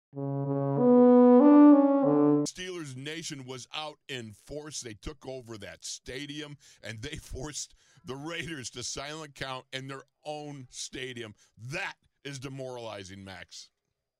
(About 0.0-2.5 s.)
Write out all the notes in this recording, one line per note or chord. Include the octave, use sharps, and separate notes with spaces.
C#3
C#3
B3
D4
C#4
D3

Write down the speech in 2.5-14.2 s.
Steelers Nation was out in force. They took over that stadium and they forced the Raiders to silent count in their own stadium. That is demoralizing, Max.